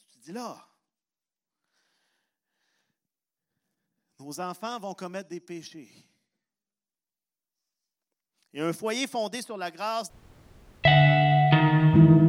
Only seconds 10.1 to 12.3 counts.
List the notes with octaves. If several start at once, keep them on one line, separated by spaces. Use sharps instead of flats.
D3 E5 F#5
D#3
E3 G#3 E4